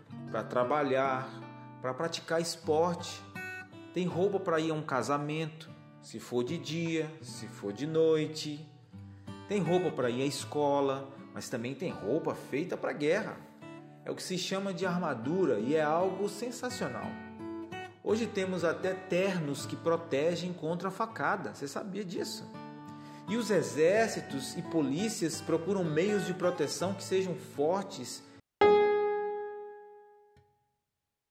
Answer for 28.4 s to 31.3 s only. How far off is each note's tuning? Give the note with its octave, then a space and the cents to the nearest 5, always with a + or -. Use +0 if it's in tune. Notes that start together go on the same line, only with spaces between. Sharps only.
G#4 -5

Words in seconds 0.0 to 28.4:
para trabalhar, para praticar esporte, tem roupa para ir a um casamento, se for de dia, se for de noite. Tem roupa para ir à escola, mas também tem roupa feita para guerra. É o que se chama de armadura e é algo sensacional. Hoje temos até ternos que protegem contra a facada. Você sabia disso? E os exércitos e polícias procuram meios de proteção que sejam fortes